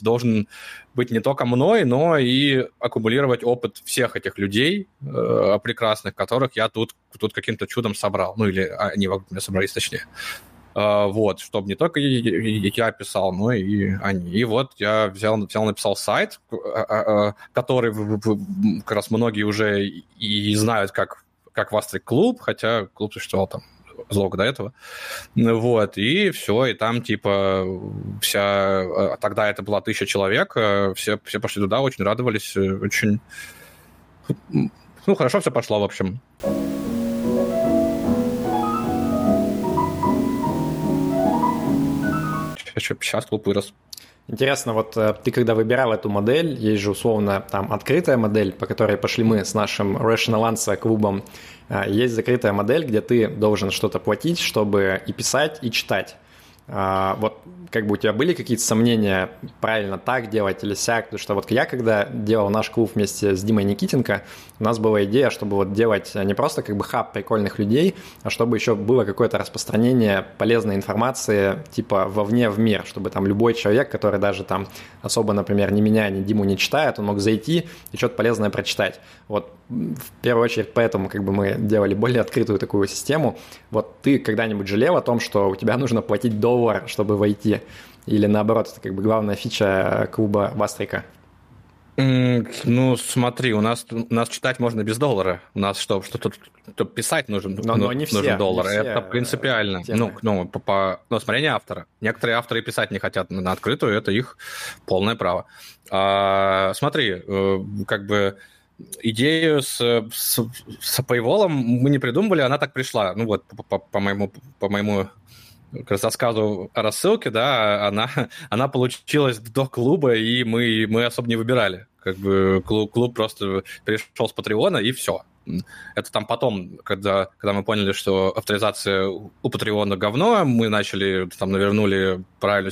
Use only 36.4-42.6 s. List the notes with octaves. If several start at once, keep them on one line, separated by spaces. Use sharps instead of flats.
C#2 C#3 E3 C#5
A#1 A#2 A#3
B1 A#2 F#3 B4
C#5
E5
E2 C#3 E3 A#3 E4 E5
A#1 A#2 G#3 B3
A#2 A#3 E4 F#5
G#5
D#6
E6
F#1 E2 C#3 E3 A#3 F#5
D#5
C#2 B2 G#3 D#4 E5
F#1 E2 D#3 F#3 A#5
B5
B1 A#2 G#3 C#4 B5
D#2 C#3 E3 A#5
G#1 G#2 F#3 C#4
E5
F#5
G#1 G#2 E3 A#3 E4 G#5
A#5
B5
E1 D#2 C#3
G#1 G#2 D#3 F#6
E6
D#6
C#6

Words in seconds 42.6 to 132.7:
Сейчас клуб вырос. Интересно, вот э, ты когда выбирал эту модель, есть же условно там открытая модель, по которой пошли мы с нашим Rational Answer клубом, э, есть закрытая модель, где ты должен что-то платить, чтобы и писать, и читать. А, вот как бы у тебя были какие-то сомнения, правильно так делать или сяк? Потому что вот я, когда делал наш клуб вместе с Димой Никитенко, у нас была идея, чтобы вот делать не просто как бы хаб прикольных людей, а чтобы еще было какое-то распространение полезной информации типа вовне в мир, чтобы там любой человек, который даже там особо, например, не меня, ни Диму не читает, он мог зайти и что-то полезное прочитать. Вот в первую очередь поэтому как бы мы делали более открытую такую систему. Вот ты когда-нибудь жалел о том, что у тебя нужно платить доллар, чтобы войти? Или наоборот, это как бы главная фича клуба Вастрика? Ну, смотри, у нас, у нас читать можно без доллара. У нас что, что тут что писать нужен, но, но не нужен все, доллар. Не это принципиально. Темы. Ну, ну, по, по ну, смотрение автора. Некоторые авторы писать не хотят на открытую, это их полное право. А, смотри, э, как бы идею с, с, с Paywall мы не придумывали, она так пришла. Ну вот, по, по, по моему, по моему как раз рассказу о рассылке, да, она, она получилась до клуба, и мы, мы особо не выбирали. Как бы клуб, клуб просто перешел с Патреона, и все. Это там потом, когда, когда мы поняли, что авторизация у Патреона говно, мы начали, там, навернули правильную